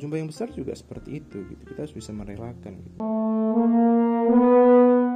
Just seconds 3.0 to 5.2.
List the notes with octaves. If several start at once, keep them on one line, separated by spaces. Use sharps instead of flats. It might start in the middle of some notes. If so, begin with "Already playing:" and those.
Already playing: A3
A#3
B3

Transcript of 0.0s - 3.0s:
jumlah yang besar juga seperti itu gitu. Kita harus bisa merelakan gitu.